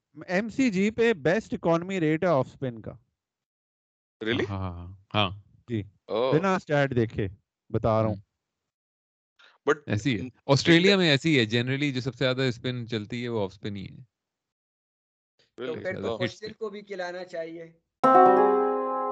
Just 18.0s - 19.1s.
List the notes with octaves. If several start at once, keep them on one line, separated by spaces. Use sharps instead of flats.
C4
F#4
G3
G#4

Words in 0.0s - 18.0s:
ایم سی جی پہ بیسٹ اکانومی ریٹ ہے آف اسپن کا۔ ریلی ہاں ہاں ہاں۔ جی۔ بنا اسٹیٹ دیکھے بتا رہا ہوں۔ بٹ ایسی ہے۔ آسٹریلیا میں ایسی ہے جنرلی جو سب سے زیادہ اسپن چلتی ہے وہ آف اسپن ہی ہے۔ تو پھر کو بھی کھلانا چاہیے۔